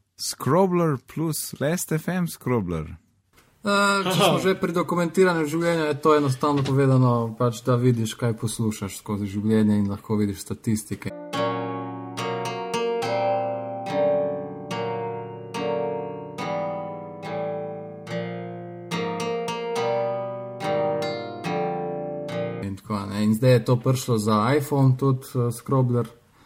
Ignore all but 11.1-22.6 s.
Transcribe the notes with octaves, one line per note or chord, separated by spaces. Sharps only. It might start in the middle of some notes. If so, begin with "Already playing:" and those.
Already playing: F3 D4
A#2 F#3 C#4
B2 F#3 A#3
A#3
A#3
A#2 G3 C4
F#2 D3 G3
A#2 F#3 A#3
F#2 D3 F#3 A#3
G#2 E3 G3 B3
A2 E3 G3
A#2 F3
G#2 F3 A#3
A#3
A#3
B2 G3 B3
G#2 D#3 G3
F4
F2 D3 G3
A#2 F3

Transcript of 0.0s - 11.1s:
Scrobler plus Last FM Scrobler. Uh, če smo že pri dokumentiranju življenja, je to enostavno povedano, pač, da vidiš, kaj poslušaš skozi življenje in lahko vidiš statistike.